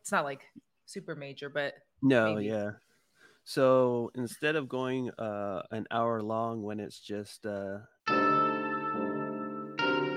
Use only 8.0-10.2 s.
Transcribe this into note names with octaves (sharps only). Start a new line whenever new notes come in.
D3 A3 D#4 G4 A4 C5
D3 A3 D#4 G4 C5
D3 F#3 C4 G4 A#4 C5